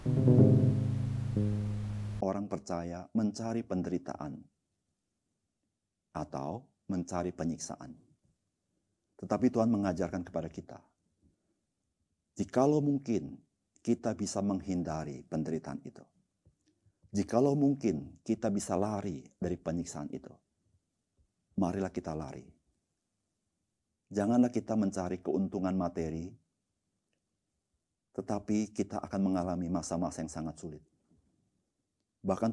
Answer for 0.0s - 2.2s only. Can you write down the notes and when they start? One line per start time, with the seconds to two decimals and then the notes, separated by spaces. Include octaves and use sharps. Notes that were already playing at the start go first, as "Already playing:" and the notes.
0.06 B2 D3
0.17 G#2 C3
0.27 B2 D3
0.39 G#2 C3
1.36 G#2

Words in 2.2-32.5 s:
orang percaya mencari penderitaan atau mencari penyiksaan. Tetapi Tuhan mengajarkan kepada kita, jikalau mungkin kita bisa menghindari penderitaan itu, jikalau mungkin kita bisa lari dari penyiksaan itu, marilah kita lari. Janganlah kita mencari keuntungan materi, tetapi kita akan mengalami masa-masa yang sangat sulit. Bahkan